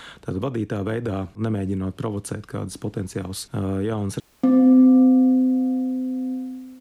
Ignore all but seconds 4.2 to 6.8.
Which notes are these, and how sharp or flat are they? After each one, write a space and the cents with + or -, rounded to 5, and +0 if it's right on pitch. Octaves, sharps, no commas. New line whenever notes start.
C4 -30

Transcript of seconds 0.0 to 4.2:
tādā vadītā veidā, nemēģinot provocēt kādas potenciālas uh, jaunas